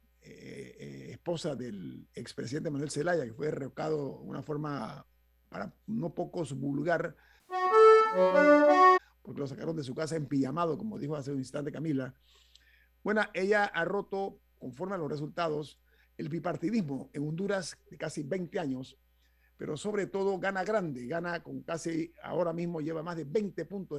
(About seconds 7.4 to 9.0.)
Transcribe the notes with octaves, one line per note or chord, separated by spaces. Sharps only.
F#4
A4
F#3
D4
F#4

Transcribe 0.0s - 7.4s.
eh, esposa del expresidente Manuel Zelaya, que fue derrocado de una forma para no pocos vulgar,